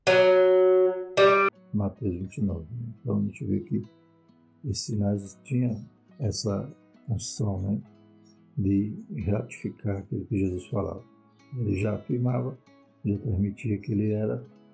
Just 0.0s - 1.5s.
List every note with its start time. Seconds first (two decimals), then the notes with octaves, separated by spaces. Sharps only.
0.07 F#3
1.17 G3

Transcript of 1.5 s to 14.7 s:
Mateus 29. Então a gente vê que esses sinais tinham essa função né, de ratificar aquilo que Jesus falava. Ele já afirmava, já transmitia que ele era,